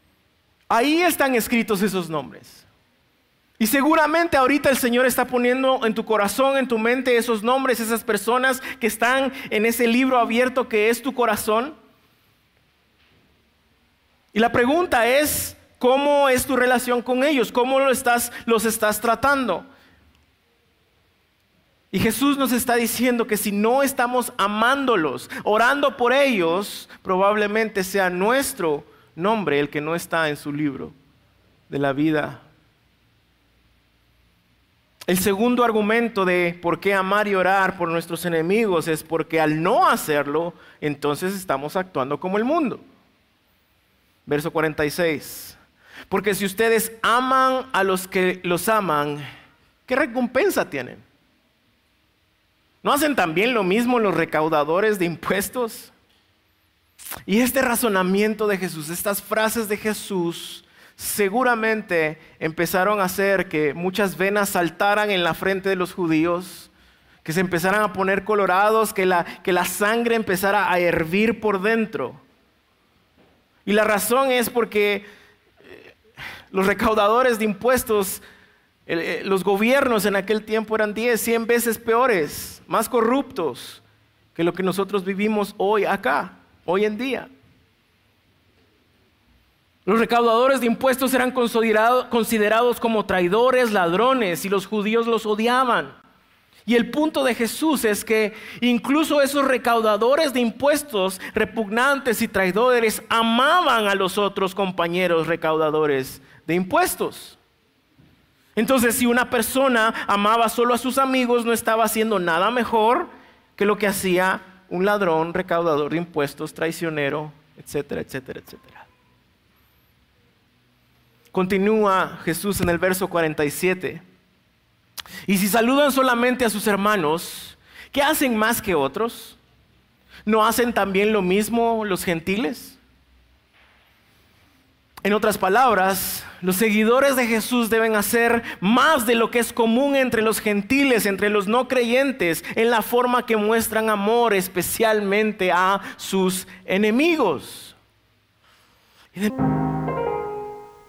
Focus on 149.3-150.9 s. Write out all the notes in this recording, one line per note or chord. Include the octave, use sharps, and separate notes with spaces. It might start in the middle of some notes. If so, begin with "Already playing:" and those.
Already playing: C4
C#2 C3 D#3
C5
A#4
G#4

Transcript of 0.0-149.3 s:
Ahí están escritos esos nombres. Y seguramente ahorita el Señor está poniendo en tu corazón, en tu mente, esos nombres, esas personas que están en ese libro abierto que es tu corazón. Y la pregunta es, ¿cómo es tu relación con ellos? ¿Cómo los estás, los estás tratando? Y Jesús nos está diciendo que si no estamos amándolos, orando por ellos, probablemente sea nuestro nombre el que no está en su libro de la vida el segundo argumento de por qué amar y orar por nuestros enemigos es porque al no hacerlo, entonces estamos actuando como el mundo. Verso 46. Porque si ustedes aman a los que los aman, ¿qué recompensa tienen? ¿No hacen también lo mismo los recaudadores de impuestos? Y este razonamiento de Jesús, estas frases de Jesús, seguramente empezaron a hacer que muchas venas saltaran en la frente de los judíos, que se empezaran a poner colorados, que la, que la sangre empezara a hervir por dentro. Y la razón es porque eh, los recaudadores de impuestos, eh, los gobiernos en aquel tiempo eran 10, 100 veces peores, más corruptos que lo que nosotros vivimos hoy acá, hoy en día. Los recaudadores de impuestos eran considerados como traidores, ladrones, y los judíos los odiaban. Y el punto de Jesús es que incluso esos recaudadores de impuestos repugnantes y traidores amaban a los otros compañeros recaudadores de impuestos. Entonces, si una persona amaba solo a sus amigos, no estaba haciendo nada mejor que lo que hacía un ladrón, recaudador de impuestos, traicionero, etcétera, etcétera, etcétera. Continúa Jesús en el verso 47. Y si saludan solamente a sus hermanos, ¿qué hacen más que otros? ¿No hacen también lo mismo los gentiles? En otras palabras, los seguidores de Jesús deben hacer más de lo que es común entre los gentiles, entre los no creyentes, en la forma que muestran amor especialmente a sus enemigos. Y de